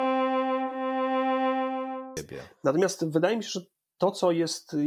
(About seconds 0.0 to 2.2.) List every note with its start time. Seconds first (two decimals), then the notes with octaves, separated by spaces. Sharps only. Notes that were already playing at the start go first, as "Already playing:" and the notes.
Already playing: C4
0.71 C4